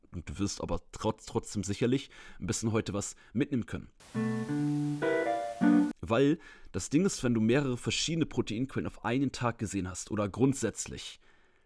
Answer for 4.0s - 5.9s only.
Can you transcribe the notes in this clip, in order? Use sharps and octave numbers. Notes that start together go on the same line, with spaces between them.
B2 A3
D3
E4 G4 A#4 B4
D5 F5
F#3 A#3 B3 D4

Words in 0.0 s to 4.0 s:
Und du wirst aber trotz, trotzdem sicherlich ein bisschen heute was mitnehmen können.